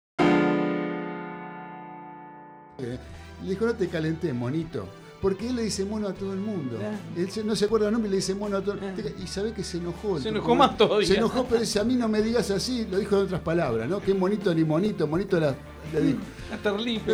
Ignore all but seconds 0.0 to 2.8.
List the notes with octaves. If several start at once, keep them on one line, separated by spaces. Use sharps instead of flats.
D3 F3 G#3 B3 D4 F5 G5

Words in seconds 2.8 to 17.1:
Que... Le dijo, no te calenté, monito. Porque él le dice mono a todo el mundo. Claro. Él se- no se acuerda el nombre y le dice mono a todo el Claro. mundo. Y sabe que se enojó. Se enojó más todavía. Se enojó, pero dice, a mí no me digas así. Lo dijo de otras palabras, ¿no? Que monito ni monito. Monito la- le dijo. Hasta No Terlipe.